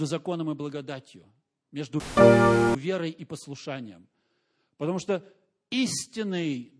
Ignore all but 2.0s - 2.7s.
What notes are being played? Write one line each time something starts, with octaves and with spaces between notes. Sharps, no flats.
A#2 G3 A#3 D5